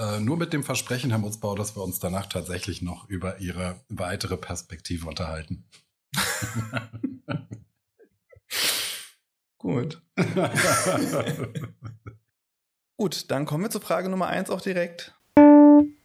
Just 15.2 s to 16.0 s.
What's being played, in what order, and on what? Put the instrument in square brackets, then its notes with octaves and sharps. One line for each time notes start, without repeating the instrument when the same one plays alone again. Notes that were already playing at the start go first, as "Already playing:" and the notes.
[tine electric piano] D4